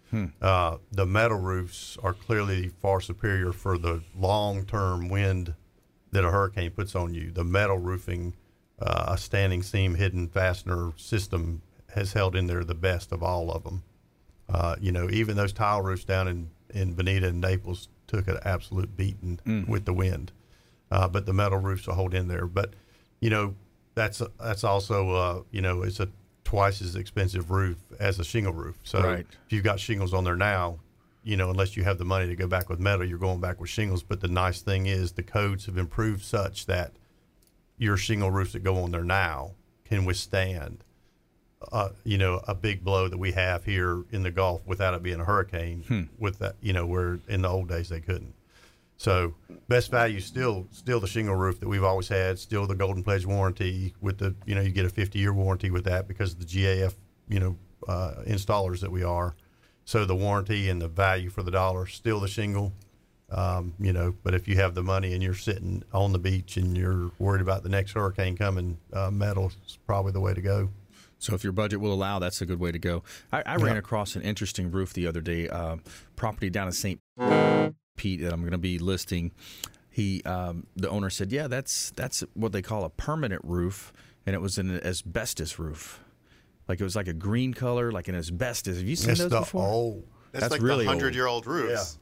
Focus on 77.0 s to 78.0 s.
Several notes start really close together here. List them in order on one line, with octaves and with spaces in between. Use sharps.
B2 G#2 D#3